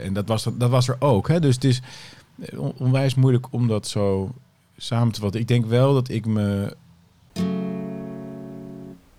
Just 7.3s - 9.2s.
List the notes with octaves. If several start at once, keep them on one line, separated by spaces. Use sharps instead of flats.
C#3 F#3 A3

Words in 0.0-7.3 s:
En dat was, dat was er ook. Hè? Dus het is on- onwijs moeilijk om dat zo samen te vatten. Ik denk wel dat ik me